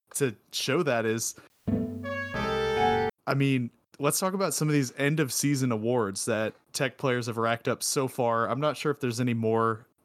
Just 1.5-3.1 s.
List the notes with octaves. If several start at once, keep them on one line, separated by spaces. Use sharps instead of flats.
G2 A3 B3
C#5
C2 G#3 G4 A4 A#4
F#1 A#2 F#5 G#5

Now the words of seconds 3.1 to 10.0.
I mean, let's talk about some of these end of season awards that tech players have racked up so far. I'm not sure if there's any more